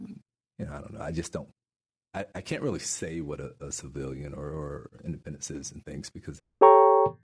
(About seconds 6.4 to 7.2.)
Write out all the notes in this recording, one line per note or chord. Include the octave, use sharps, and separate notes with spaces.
G4 A4 C#5 G5 A#5 C#6